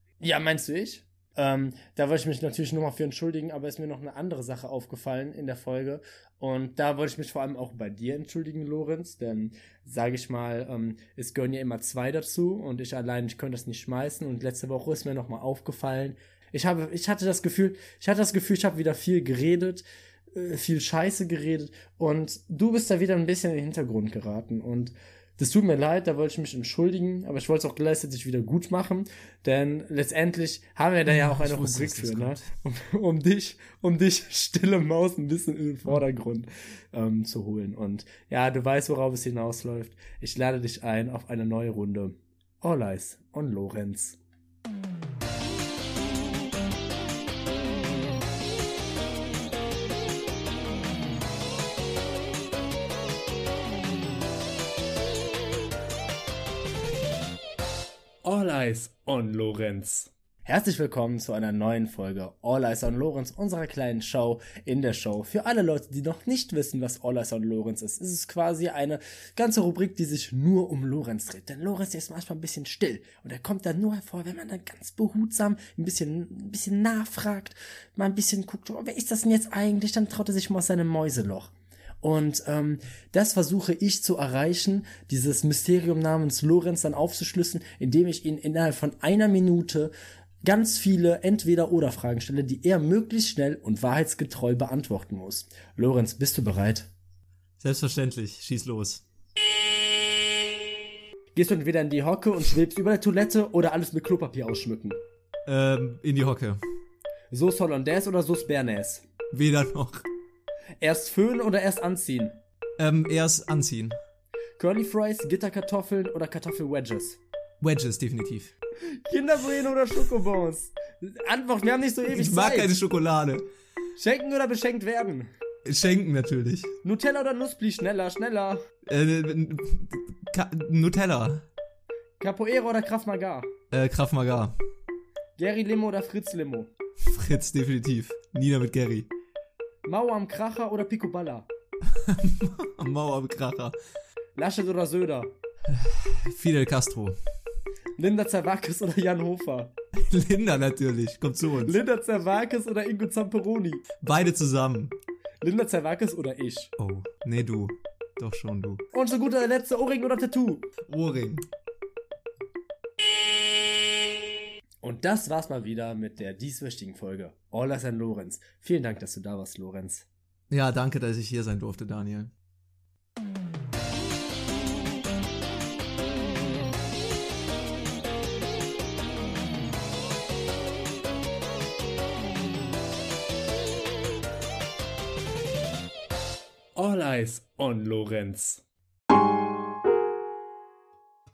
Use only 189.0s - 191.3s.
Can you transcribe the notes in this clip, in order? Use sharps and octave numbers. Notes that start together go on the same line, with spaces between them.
G#2 G3 G#5 C6 C#6
F#4 G#4 A#4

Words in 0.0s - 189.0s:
Ja, meinst du ich? Ähm, da wollte ich mich natürlich nochmal für entschuldigen, aber ist mir noch eine andere Sache aufgefallen in der Folge. Und da wollte ich mich vor allem auch bei dir entschuldigen, Lorenz, denn sage ich mal, ähm, es gehören ja immer zwei dazu und ich allein, ich könnte das nicht schmeißen. Und letzte Woche ist mir nochmal aufgefallen. Ich habe, ich hatte das Gefühl, ich hatte das Gefühl, ich habe wieder viel geredet, äh, viel Scheiße geredet und du bist da wieder ein bisschen in den Hintergrund geraten und das tut mir leid, da wollte ich mich entschuldigen, aber ich wollte es auch gleichzeitig wieder gut machen, denn letztendlich haben wir da ja auch eine wusste, Rubrik für, ne? Um, um dich, um dich stille Maus ein bisschen in den Vordergrund ähm, zu holen. Und ja, du weißt, worauf es hinausläuft. Ich lade dich ein auf eine neue Runde. Eyes on Lorenz. Eyes on Lorenz. Herzlich willkommen zu einer neuen Folge All Eyes on Lorenz, unserer kleinen Show in der Show. Für alle Leute, die noch nicht wissen, was All Eyes on Lorenz ist, ist es quasi eine ganze Rubrik, die sich nur um Lorenz dreht. Denn Lorenz ist manchmal ein bisschen still und er kommt dann nur hervor, wenn man dann ganz behutsam ein bisschen, ein bisschen nachfragt, mal ein bisschen guckt, oh, wer ist das denn jetzt eigentlich? Dann traut er sich mal aus seinem Mäuseloch. Und ähm, das versuche ich zu erreichen, dieses Mysterium namens Lorenz dann aufzuschlüsseln, indem ich ihn innerhalb von einer Minute ganz viele Entweder-Oder-Fragen stelle, die er möglichst schnell und wahrheitsgetreu beantworten muss. Lorenz, bist du bereit? Selbstverständlich, schieß los. Gehst du entweder in die Hocke und schwebst über der Toilette oder alles mit Klopapier ausschmücken? Ähm, in die Hocke. Sauce Hollandaise oder Sauce Bernays? Weder noch. Erst föhnen oder erst anziehen? Ähm, erst anziehen. Curly Fries, Gitterkartoffeln oder Kartoffelwedges? Wedges, definitiv. Kinderbrühen oder Schokobons? Antwort, wir haben nicht so ewig Ich mag Zeit. keine Schokolade. Schenken oder beschenkt werden? Schenken natürlich. Nutella oder Nussbli? Schneller, schneller. Äh, Ka Nutella. Capoeira oder Krav Maga? Äh, Krav Maga. Gary Limo oder Fritz Limo? Fritz, definitiv. Nina mit Gary. Mauer am Kracher oder Picoballa? Am Mauerkracher. Laschet oder Söder? Fidel Castro. Linda Zerwakis oder Jan Hofer? Linda natürlich. Kommt zu uns. Linda Zerwakis oder Ingo Zamperoni? Beide zusammen. Linda Zerwakis oder ich? Oh, nee, du. Doch schon, du. Und zu guter Letzt Ohrring oder Tattoo? Ohrring. Und das war's mal wieder mit der dieswöchigen Folge. All Eyes on Lorenz. Vielen Dank, dass du da warst, Lorenz. Ja, danke, dass ich hier sein durfte, Daniel. All Eyes on Lorenz.